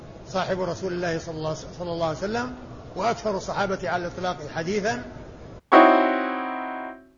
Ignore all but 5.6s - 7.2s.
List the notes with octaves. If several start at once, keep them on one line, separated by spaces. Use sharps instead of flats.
C4 D#4 E4 F#4 C#5 C#6